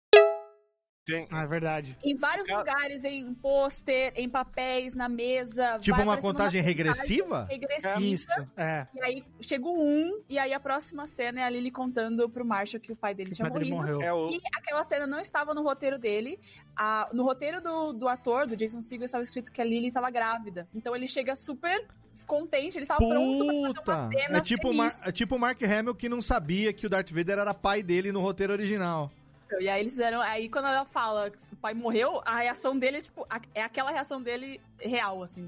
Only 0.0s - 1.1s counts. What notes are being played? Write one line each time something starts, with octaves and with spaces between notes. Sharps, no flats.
G#4 E5